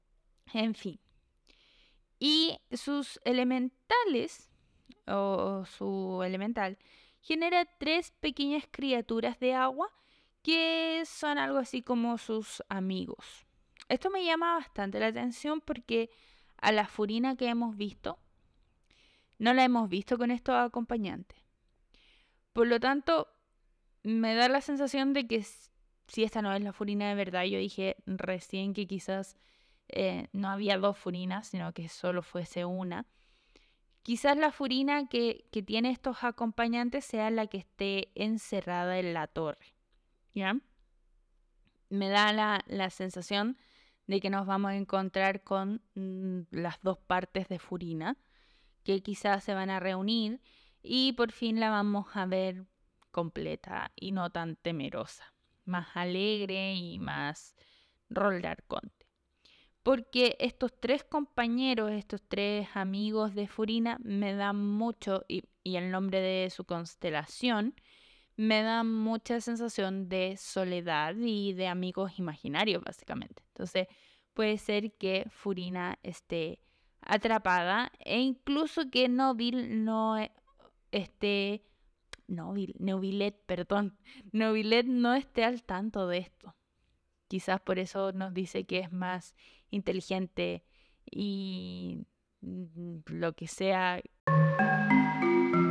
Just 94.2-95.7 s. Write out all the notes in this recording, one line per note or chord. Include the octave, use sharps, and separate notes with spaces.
D#3
G#3
C4
F4
F3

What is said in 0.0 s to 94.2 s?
en fin. Y sus elementales, o su elemental, genera tres pequeñas criaturas de agua que son algo así como sus amigos. Esto me llama bastante la atención porque a la furina que hemos visto, no la hemos visto con estos acompañantes. Por lo tanto, me da la sensación de que si esta no es la furina de verdad, yo dije recién que quizás eh, no había dos furinas, sino que solo fuese una. Quizás la furina que, tiene estos acompañantes sea la que esté encerrada en la torre. ¿Ya? me da la, la sensación de que nos vamos a encontrar con mm, las dos partes de Furina, que quizás se van a reunir y por fin la vamos a ver completa y no tan temerosa, más alegre y más rol de arconte. Porque estos tres compañeros, estos tres amigos de Furina me dan mucho, y, y el nombre de su constelación, me da mucha sensación de soledad y de amigos imaginarios, básicamente. Entonces, puede ser que Furina esté atrapada e incluso que Noville no esté... Noville, perdón. No esté al tanto de esto. Quizás por eso nos dice que es más inteligente y lo que sea